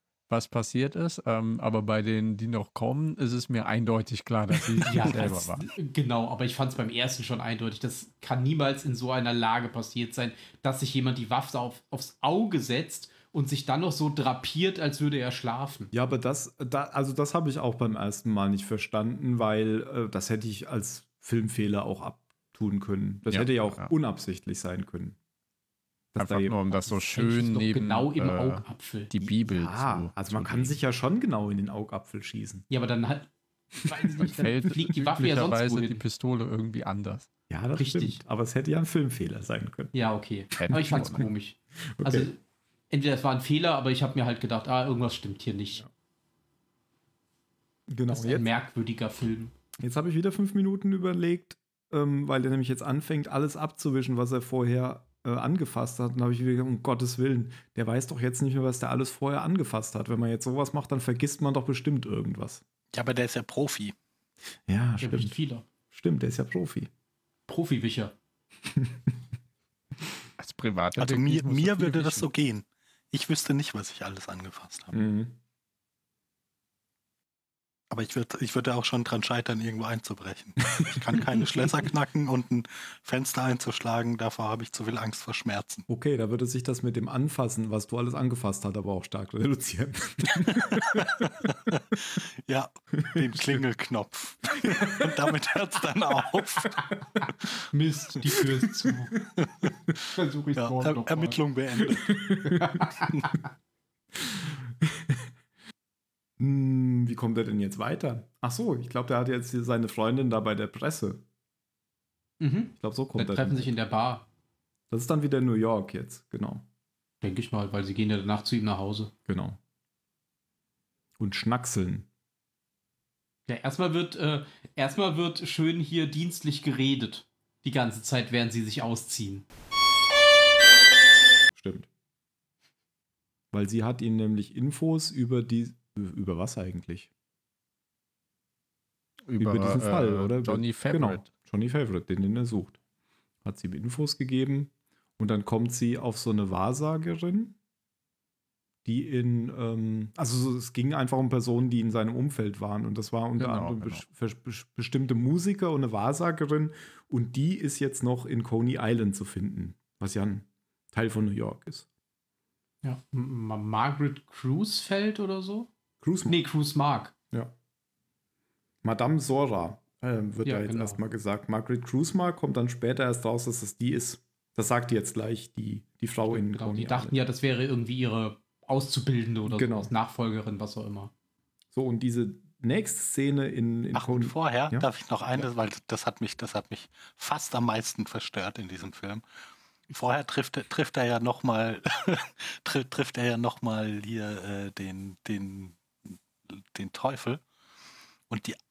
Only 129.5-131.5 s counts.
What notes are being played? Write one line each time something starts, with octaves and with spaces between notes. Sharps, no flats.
C#6
D5
G6 B6
A6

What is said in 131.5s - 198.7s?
Stimmt. Weil sie hat ihm nämlich Infos über die Über was eigentlich? Über, Über diesen Fall, äh, oder? Johnny Genau, Favorite. Johnny Favorite, den, den er sucht. Hat sie ihm Infos gegeben und dann kommt sie auf so eine Wahrsagerin, die in, ähm, also so, es ging einfach um Personen, die in seinem Umfeld waren und das war unter Genau, anderem genau. bes- bes- bestimmte Musiker und eine Wahrsagerin und die ist jetzt noch in Coney Island zu finden, was ja ein Teil von New York ist. Ja. M- Ma- Margaret Cruisefeld oder so? Cruise Nee, Cruise Mark. Ja. Madame Sora äh, wird Ja, da jetzt genau. erstmal gesagt. Margaret Cruismark kommt dann später erst raus, dass es die ist. Das sagt die jetzt gleich, die, die Frau in Genau, die dachten ja, das wäre irgendwie ihre Auszubildende oder Genau. sowas, Nachfolgerin, was auch immer. So, und diese nächste Szene in, in Ach, und vorher Ja. darf ich noch eine, weil das hat mich, das hat mich fast am meisten verstört in diesem Film. Vorher trifft, er- trifft er ja noch mal, tri- trifft er ja noch mal hier äh, den, den, den Teufel. Und die